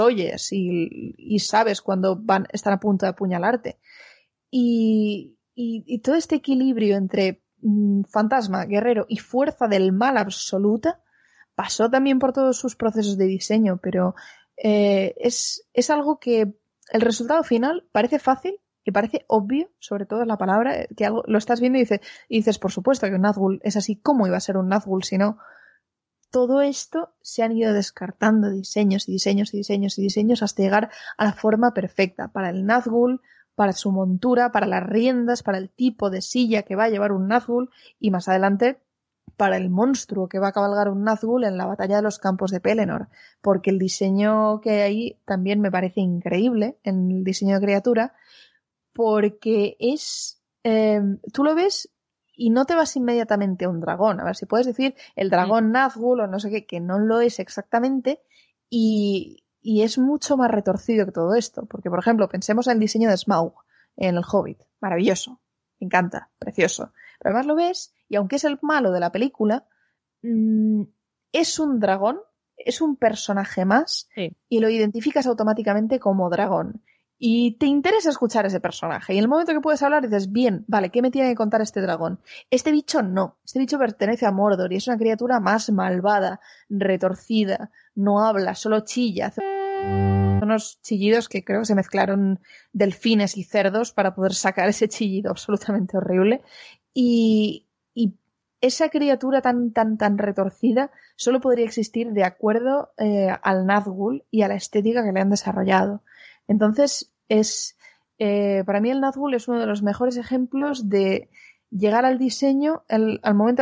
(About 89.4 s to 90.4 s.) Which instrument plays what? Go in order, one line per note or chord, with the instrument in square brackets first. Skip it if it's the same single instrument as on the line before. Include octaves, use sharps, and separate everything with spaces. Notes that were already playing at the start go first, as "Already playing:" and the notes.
Already playing: [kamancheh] G4
[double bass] G2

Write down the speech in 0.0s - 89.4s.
oyes y, sabes cuando van, están a punto de apuñalarte. Y, todo este equilibrio entre mm, fantasma, guerrero y fuerza del mal absoluta pasó también por todos sus procesos de diseño, pero eh, es, es algo que el resultado final parece fácil, que parece obvio, sobre todo la palabra, eh, que algo lo estás viendo y dices, y dices, por supuesto que un Nazgûl es así, ¿cómo iba a ser un Nazgûl si no? Todo esto se han ido descartando diseños y diseños y diseños y diseños hasta llegar a la forma perfecta para el Nazgûl, para su montura, para las riendas, para el tipo de silla que va a llevar un Nazgûl y más adelante para el monstruo que va a cabalgar un Nazgûl en la batalla de los campos de Pelennor, porque el diseño que hay también me parece increíble en el diseño de criatura porque es, eh, tú lo ves y no te vas inmediatamente a un dragón. A ver si puedes decir el dragón Nazgûl o no sé qué, que no lo es exactamente y, y es mucho más retorcido que todo esto. Porque, por ejemplo, pensemos en el diseño de Smaug en el Hobbit. Maravilloso. Me encanta. Precioso. Pero además lo ves y aunque es el malo de la película, mm, es un dragón, es un personaje más y lo identificas automáticamente como dragón y te interesa escuchar ese personaje. Y en el momento que puedes hablar dices, bien, vale, ¿qué me tiene que contar este dragón? Este bicho no. Este bicho pertenece a Mordor y es una criatura más malvada, retorcida, no habla, solo chilla, hace